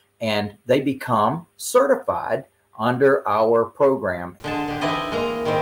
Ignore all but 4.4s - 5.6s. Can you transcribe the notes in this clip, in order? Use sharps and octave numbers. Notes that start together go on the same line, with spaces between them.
D3 G#3 A5
D3 G4
E3 C4 D#4 E4 D5 D#5
G#3 A#3 A#5
D#3 G3 G#3 C4